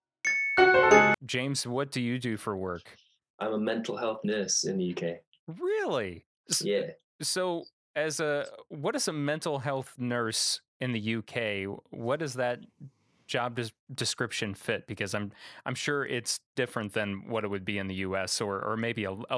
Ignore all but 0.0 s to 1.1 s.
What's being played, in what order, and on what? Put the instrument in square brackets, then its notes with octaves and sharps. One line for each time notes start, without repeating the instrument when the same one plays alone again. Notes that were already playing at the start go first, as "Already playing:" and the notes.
[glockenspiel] A6 C#7
[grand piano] F#4 F#5 [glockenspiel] F#6
[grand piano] C5
A4
[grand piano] G#3 G#4 [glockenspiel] A6 C#7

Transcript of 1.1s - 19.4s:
James. What do you do for work? I'm a mental health nurse in the UK. Really? Yeah. So, as a what is a mental health nurse in the UK? What does that job des- description fit? Because I'm I'm sure it's different than what it would be in the US, or or maybe a, a